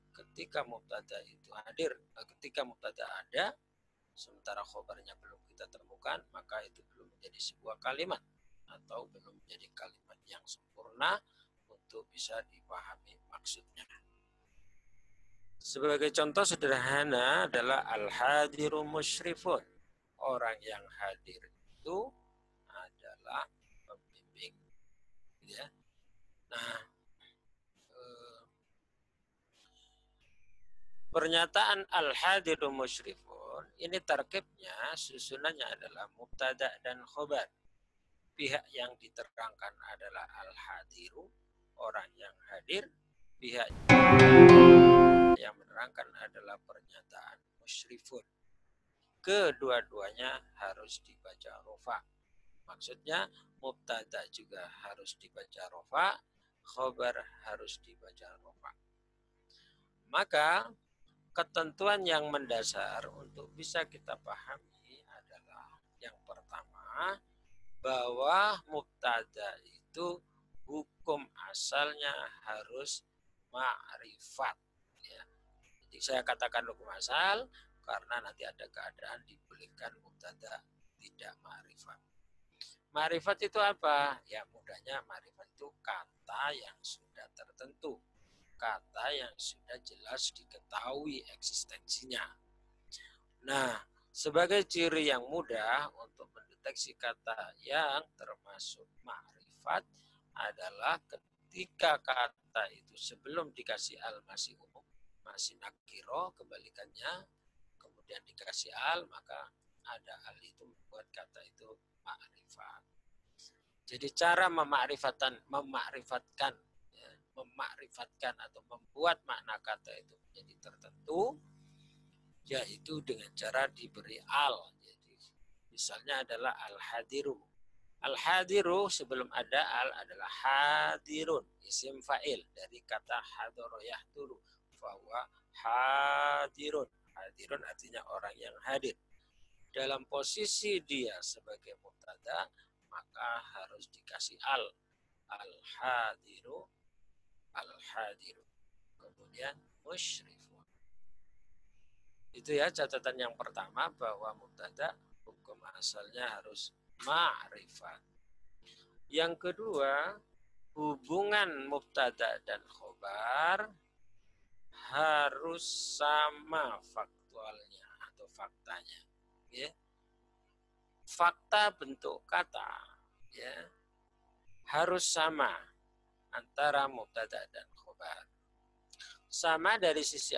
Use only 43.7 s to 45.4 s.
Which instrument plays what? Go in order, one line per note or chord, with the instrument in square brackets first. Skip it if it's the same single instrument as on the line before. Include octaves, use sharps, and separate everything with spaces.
[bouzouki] F#3 [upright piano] C4
[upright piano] C3
[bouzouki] F#3
[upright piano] F3
[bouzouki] F4
[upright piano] C4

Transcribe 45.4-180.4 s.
yang menerangkan adalah pernyataan musyrifun. Kedua-duanya harus dibaca rofa. Maksudnya mubtada juga harus dibaca rofa, khobar harus dibaca rofa. Maka ketentuan yang mendasar untuk bisa kita pahami adalah yang pertama bahwa mubtada itu hukum asalnya harus ma'rifat ya. Jadi saya katakan hukum asal karena nanti ada keadaan dibolehkan mubtada tidak ma'rifat. Ma'rifat itu apa? Ya mudahnya ma'rifat itu kata yang sudah tertentu. Kata yang sudah jelas diketahui eksistensinya. Nah, sebagai ciri yang mudah untuk mendeteksi kata yang termasuk ma'rifat adalah ketika kata itu sebelum dikasih al masih umum, masih nakiro, kebalikannya, kemudian dikasih al, maka ada al itu membuat kata itu ma'rifat. Jadi cara memakrifatkan, memakrifatkan, ya, memakrifatkan atau membuat makna kata itu menjadi tertentu, yaitu dengan cara diberi al. Jadi misalnya adalah al-hadiru Al-hadiru sebelum ada al adalah hadirun, isim fa'il dari kata hadoro yahduru. Fahuwa hadirun. Hadirun artinya orang yang hadir. Dalam posisi dia sebagai mubtada, maka harus dikasih al. Al-hadiru, al-hadiru. Kemudian musyrifun. Itu ya catatan yang pertama bahwa mubtada hukum asalnya harus ma'rifat. Yang kedua, hubungan mubtada dan khobar harus sama faktualnya atau faktanya. Ya. Fakta bentuk kata ya harus sama antara mubtada dan khobar. Sama dari sisi